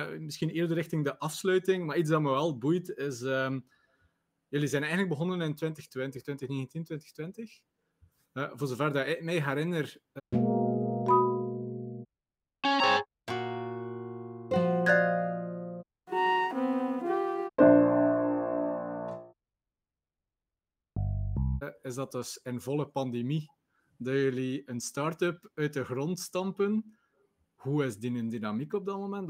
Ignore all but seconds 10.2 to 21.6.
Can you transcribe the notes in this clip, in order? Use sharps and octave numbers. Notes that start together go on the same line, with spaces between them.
B2 G#3 A#3
F#4 B5 D#6
C#4
C4 G#4 C#5 A#5
A#2 F#4
F3 F#4 C5
D5 D#5 F5 F#6 G#6
F#4 A#5
B3 C4
F4 G4
A#1 D4 C5
G1
C2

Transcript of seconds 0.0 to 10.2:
misschien eerder richting de afsluiting, maar iets dat me wel boeit is... Ehm, Jullie zijn eigenlijk begonnen in 2020, 2019, 2020. Uh, voor zover dat ik mij herinner,